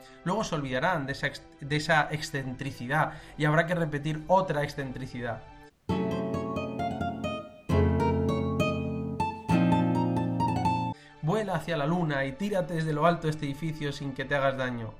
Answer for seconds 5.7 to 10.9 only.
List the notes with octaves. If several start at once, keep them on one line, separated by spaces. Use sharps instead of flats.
C3 F#3 A3 C#4 A4
C5
C#5
D#5
F5
F#5
F5
D#5
F2 C#3 A3 C5
A#4
C#5
D#5
A5
A#2 F3 C4 D#4 A5
A5
A#5
A5
A#5
A5
F#5
A5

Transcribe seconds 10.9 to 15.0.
Vuela hacia la luna y tírate desde lo alto de este edificio sin que te hagas daño.